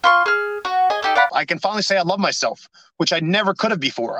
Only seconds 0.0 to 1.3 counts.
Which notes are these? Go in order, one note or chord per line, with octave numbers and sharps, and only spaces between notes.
F4 C6 C#6
G#4 F6
F#4
G#4 D#5 G#5
D#4 G4 A4
D5 F5 F#5 B5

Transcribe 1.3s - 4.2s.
I can finally say I love myself, which I never could have before.